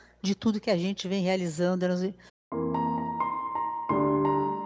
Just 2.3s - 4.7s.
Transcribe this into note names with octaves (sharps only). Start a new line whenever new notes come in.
F2 E3 A#3 C6
A#5
A#5
C6
A#5
D2 D3 G3 D4 C6
A#5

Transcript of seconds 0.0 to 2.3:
de tudo que a gente vem realizando no,